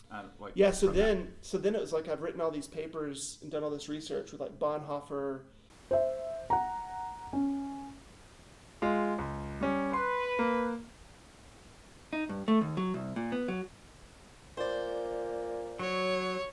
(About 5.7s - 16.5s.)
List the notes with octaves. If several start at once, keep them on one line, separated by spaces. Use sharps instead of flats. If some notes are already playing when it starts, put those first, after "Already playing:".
C5 E5
F#5 A#5
C#4
G#3 F4
C#2
G3 C#4
B4 C6
A#3
D#4
G2
A3
D#2
F#3
C2
A#2
B3
F#3
A#2 C5 D5
F#3 C#5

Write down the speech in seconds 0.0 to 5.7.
Uh, like Yeah, so from that? then so then it was like I've written all these papers and done all this research with like Bonhoeffer